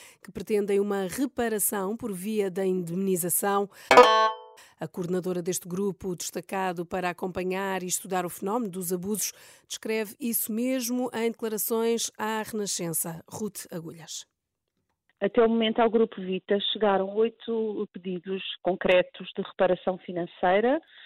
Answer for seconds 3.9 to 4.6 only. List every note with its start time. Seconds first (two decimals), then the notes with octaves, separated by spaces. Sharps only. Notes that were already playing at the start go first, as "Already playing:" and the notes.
3.91 C3
3.97 B3
4.03 A3